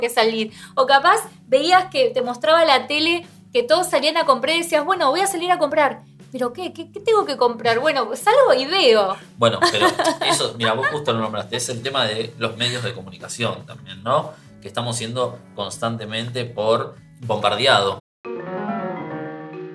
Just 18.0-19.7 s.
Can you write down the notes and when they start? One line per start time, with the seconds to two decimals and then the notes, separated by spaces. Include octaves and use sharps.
18.25 A#3 F#4
18.36 F3
18.40 E3
18.46 F#3
18.53 E3 G#3
18.68 G3 A3
18.79 F#3
18.82 E3
18.90 F3
18.96 D#3 D4
19.11 D#3 E3
19.26 E3
19.40 E3
19.53 F#4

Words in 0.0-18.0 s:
que salir. O capaz veías que te mostraba la tele que todos salían a comprar y decías, bueno, voy a salir a comprar. ¿Pero? ¿Qué, qué tengo que comprar? Bueno, salgo y veo. Bueno, pero eso, mira, vos justo lo nombraste, es el tema de los medios de comunicación también, ¿no? Que estamos siendo constantemente por bombardeados,